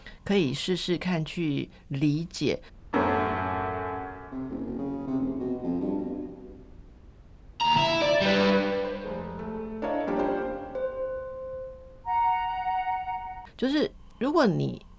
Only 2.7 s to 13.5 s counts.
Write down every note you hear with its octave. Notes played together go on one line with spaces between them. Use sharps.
A1 F#2 A3 C#4
C3
F#1
F#1
C#3
C3
F1
B2
F2
G2
B2
D#2 A#5
E4
D5
G3 B4
C5
F1 G#3
A3
D4 E4 A#4 C#5 D#5 F5
F3 G3 A#3 C#4 D4 G4
C#4 D4 G4 C5
C5
F#5 A#5